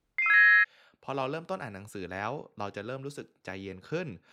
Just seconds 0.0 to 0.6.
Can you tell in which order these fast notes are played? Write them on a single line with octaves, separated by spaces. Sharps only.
C7 D#7 E6 G#6 A#6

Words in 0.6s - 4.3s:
พอเราเริ่มต้นอ่านหนังสือแล้ว เราจะเริ่มรู้สึกใจเย็นขึ้น